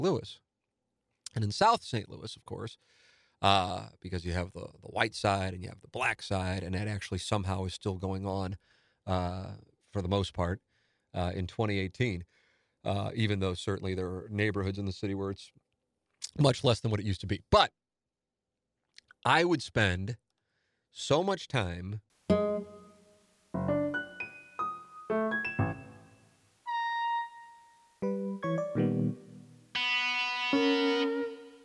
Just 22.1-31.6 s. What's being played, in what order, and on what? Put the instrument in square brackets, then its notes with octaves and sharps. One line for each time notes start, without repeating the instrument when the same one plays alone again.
[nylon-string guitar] G#3
[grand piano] F#1
D4
F#6
D#7
D#6
A3
G#6
E7
A1
[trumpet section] A#5
[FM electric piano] G3 B4
E3 C#5 C#6 G#6
D5
A#2 D#3 G3 B3
[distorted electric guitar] B3
[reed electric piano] C#4 [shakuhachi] A#4